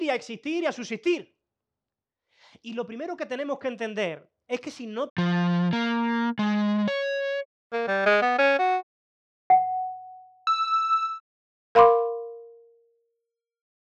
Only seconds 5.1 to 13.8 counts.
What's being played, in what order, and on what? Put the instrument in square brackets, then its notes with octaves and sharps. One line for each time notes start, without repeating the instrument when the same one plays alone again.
[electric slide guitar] F3
A#3
G#3
C#5
[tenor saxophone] A#3
G3
G#3
B3
C#4
F#4
[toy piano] F#5
[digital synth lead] E6
[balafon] A#4 F5 B5 C6 D6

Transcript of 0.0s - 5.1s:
y a existir y a subsistir. Y lo primero que tenemos que entender es que si no